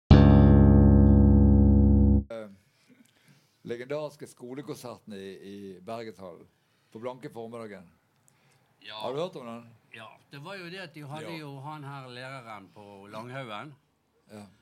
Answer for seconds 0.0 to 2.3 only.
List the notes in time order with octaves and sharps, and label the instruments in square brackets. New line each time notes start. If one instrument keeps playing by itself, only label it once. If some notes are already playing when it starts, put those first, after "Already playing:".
[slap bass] C#2 G2